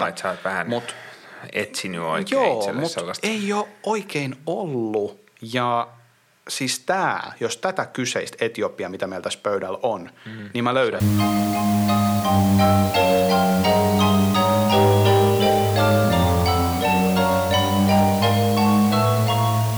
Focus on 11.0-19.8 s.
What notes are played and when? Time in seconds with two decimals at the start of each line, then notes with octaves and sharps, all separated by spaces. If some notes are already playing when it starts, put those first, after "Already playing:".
Already playing: G#2
11.18 F5 G#5 C6 D#6
11.53 G#2 F5 G#5 C6
11.88 D5 F5 G#5 C6 D#6
12.23 G2 D#5 G5 C6
12.59 D#5 G5 C6 E6
12.94 F#2 A#4 C#5 F5 A5
13.29 E5 G5 C6 F6
13.64 G2 G#4 C5 D#5 F#5 A#5
13.99 E5 G#5 C6 D#6
14.35 G#2 C#5 F#5 A#5 D#6
14.70 G#2 G4 B4 D#5 G5 A#5
15.05 G4 A#4 D5 G5 B5
15.40 G#2 A4 C5 D#5 G5
15.76 C#5 F5 A5 D6 F6
16.10 F2 D5 F5 A#5 D6
16.46 F#5 B5 E6
16.81 F#2 A#4 D5 F#5 A5
17.16 C#5 F5 A#5 C#6 F6
17.51 G2 D5 F#5 B5
17.86 A#4 D#5 G5 A#5
18.22 G#2 A#4 D5 F5 G#5 C6
18.57 F#5 A5 C#6
18.92 A2 B4 E5 A5 C#6 E6
19.27 F5 A#5 C#6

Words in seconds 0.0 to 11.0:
Mä että sä oot vähän Mut, etsinyt oikein joo, mutta sellaista. ei ole oikein ollut. Ja siis tämä, jos tätä kyseistä Etiopia, mitä meillä tässä pöydällä on, mm, niin mä löydän